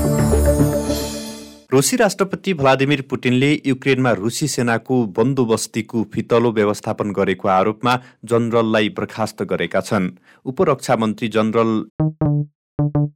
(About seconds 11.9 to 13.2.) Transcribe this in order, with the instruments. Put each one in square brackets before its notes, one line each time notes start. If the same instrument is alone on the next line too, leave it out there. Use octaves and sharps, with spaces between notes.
[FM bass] D#3
D#3
D3
D3
D3